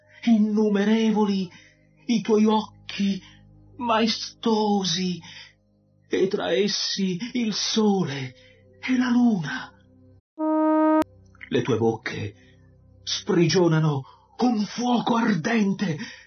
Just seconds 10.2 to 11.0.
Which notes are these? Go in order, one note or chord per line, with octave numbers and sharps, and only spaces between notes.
D#4